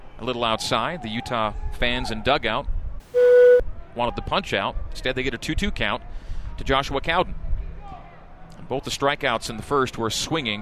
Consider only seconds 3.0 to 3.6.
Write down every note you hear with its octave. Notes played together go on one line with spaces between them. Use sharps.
B4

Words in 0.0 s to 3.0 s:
a little outside, the Utah fans and dugout